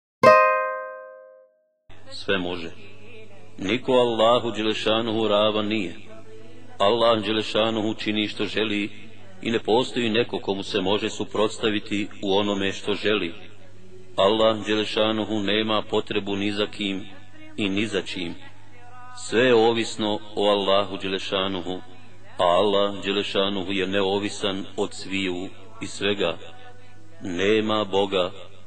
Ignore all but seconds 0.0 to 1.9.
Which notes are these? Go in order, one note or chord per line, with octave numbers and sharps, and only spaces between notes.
C5 D#5